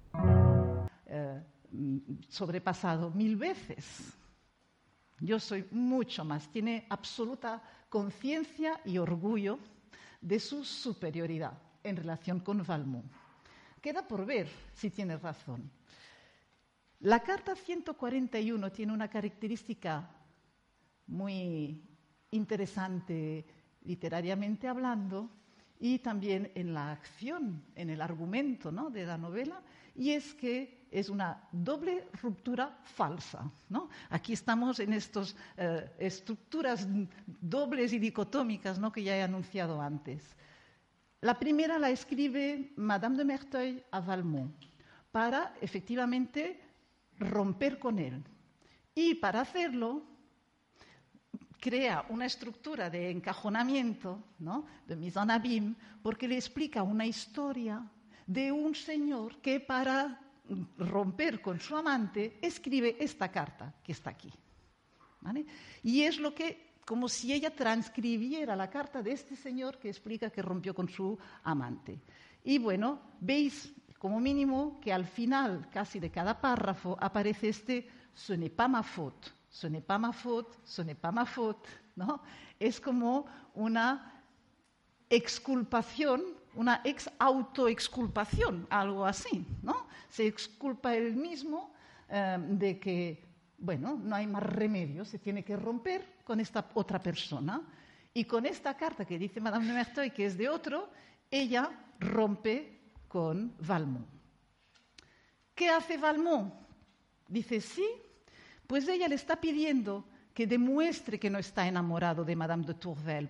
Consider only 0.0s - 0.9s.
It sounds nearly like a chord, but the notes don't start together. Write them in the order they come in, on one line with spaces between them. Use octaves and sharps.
E3 F#3 F#2 B2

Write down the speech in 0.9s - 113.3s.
eh, sobrepasado mil veces. Yo soy mucho más. Tiene absoluta conciencia y orgullo de su superioridad en relación con Valmont. Queda por ver si tiene razón. La carta 141 tiene una característica muy interesante literariamente hablando y también en la acción, en el argumento de la novela, y es que es una doble ruptura falsa. Aquí estamos en estas eh, estructuras dobles y dicotómicas que ya he anunciado antes. La primera la escribe Madame de Merteuil a Valmont para efectivamente romper con él. Y para hacerlo crea una estructura de encajonamiento, ¿no? de mise en abîme, porque le explica una historia de un señor que para romper con su amante escribe esta carta que está aquí. Y es lo que, como si ella transcribiera la carta de este señor que explica que rompió con su amante. Y bueno, veis como mínimo que al final casi de cada párrafo aparece este ce n'est pas ma faute, ce n'est pas ma faute, ce n'est pas ma faute, ¿no? Es como una exculpación, una ex autoexculpación, algo así, ¿no? Se exculpa él mismo eh, de que, bueno, no hay más remedio, se tiene que romper con esta otra persona. Y con esta carta que dice Madame de Merteuil, que es de otro, ella rompe con Valmont. ¿Qué hace Valmont? Dice, sí, pues ella le está pidiendo que demuestre que no está enamorado de Madame de Tourvel,